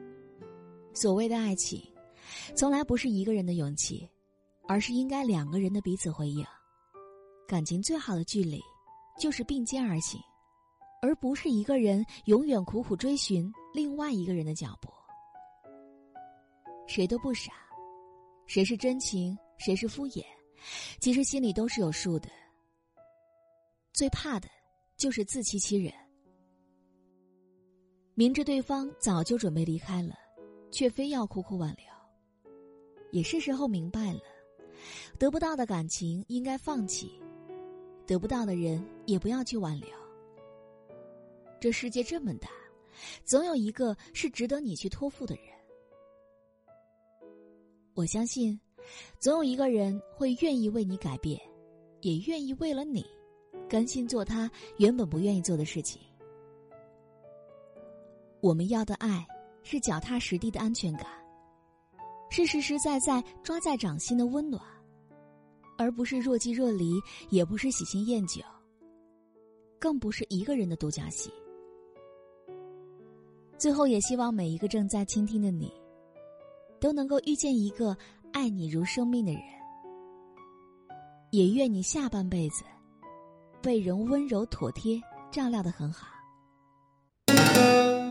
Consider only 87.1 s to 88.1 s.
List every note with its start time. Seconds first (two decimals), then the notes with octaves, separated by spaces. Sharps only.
87.28 C#4
87.37 D#3
87.46 D4
87.55 B3